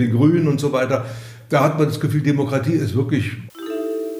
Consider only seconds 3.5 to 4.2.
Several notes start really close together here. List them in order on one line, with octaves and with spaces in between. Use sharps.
E4 G4 D#4 A4 E5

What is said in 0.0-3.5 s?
den Grünen und so weiter, da hat man das Gefühl, Demokratie ist wirklich